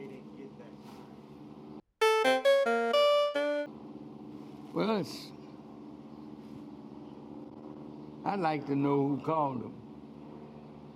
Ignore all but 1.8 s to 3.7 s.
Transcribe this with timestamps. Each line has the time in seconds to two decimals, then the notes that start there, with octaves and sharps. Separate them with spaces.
2.02 A4
2.24 C4
2.45 C#5
2.66 A#3
2.93 D5
3.35 D4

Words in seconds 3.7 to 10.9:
Well, it's, I'd like to know who called